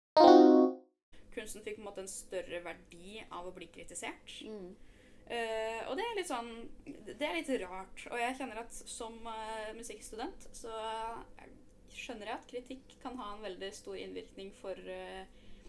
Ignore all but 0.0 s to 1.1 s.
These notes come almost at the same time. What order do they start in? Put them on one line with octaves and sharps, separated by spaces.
D#4 F4 C4 F#4